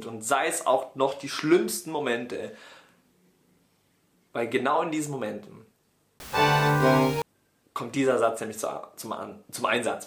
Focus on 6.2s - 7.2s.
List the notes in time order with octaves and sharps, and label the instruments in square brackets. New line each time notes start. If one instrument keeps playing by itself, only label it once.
[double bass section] D3 [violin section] A3 F#5 A5 [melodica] G4 B4 C5
[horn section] C3 [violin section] A#4 G#5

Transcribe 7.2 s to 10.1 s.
kommt dieser Satz nämlich zu, zum, zum Einsatz.